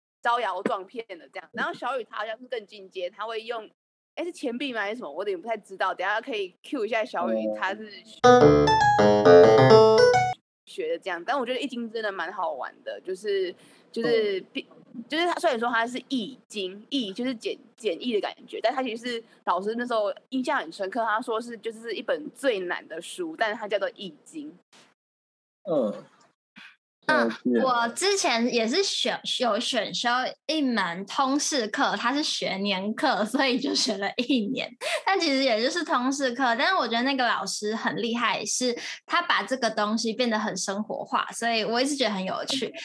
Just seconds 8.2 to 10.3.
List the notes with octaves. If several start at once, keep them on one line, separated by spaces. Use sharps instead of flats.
B3
D2
A5
G#5
G#2
F2
A2
C3
A3
B4
F#5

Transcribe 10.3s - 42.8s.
学的这样。但我觉得易经真的蛮好玩的，就是就是、嗯、就是他虽然说他是易经，易就是简简易的感觉，但他其实是老师那时候印象很深刻，他说是就是一本最难的书，但是它叫做易经。嗯。嗯，我之前也是选有选修一门通识课，它是学年课，所以就学了一年。但其实也就是通识课，但是我觉得那个老师很厉害，是他把这个东西变得很生活化，所以我一直觉得很有趣。